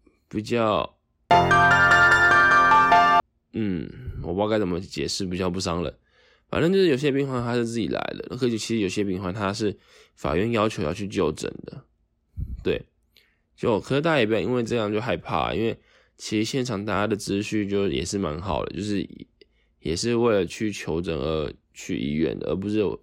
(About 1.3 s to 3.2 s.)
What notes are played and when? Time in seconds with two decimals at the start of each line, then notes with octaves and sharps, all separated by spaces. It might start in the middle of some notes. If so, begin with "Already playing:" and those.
1.31 F2 C3 F5 A5
1.51 D6 G6
1.71 F6 A6
1.91 F6 A6
2.11 F6 A6
2.31 D6 G6
2.51 D6 G6
2.71 A5 D6
2.92 F5 A5